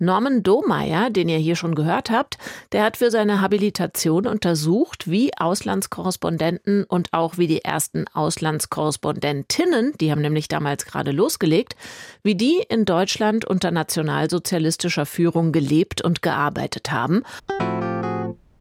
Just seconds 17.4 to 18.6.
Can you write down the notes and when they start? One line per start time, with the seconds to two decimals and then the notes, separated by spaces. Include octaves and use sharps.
17.50 G4
17.60 A2 F3 A3 C4 E4 F#4
17.81 F4 G4
18.03 F#4 G#4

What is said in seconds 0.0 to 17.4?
Norman Domeyer, den ihr hier schon gehört habt, der hat für seine Habilitation untersucht, wie Auslandskorrespondenten und auch wie die ersten Auslandskorrespondentinnen, die haben nämlich damals gerade losgelegt, wie die in Deutschland unter nationalsozialistischer Führung gelebt und gearbeitet haben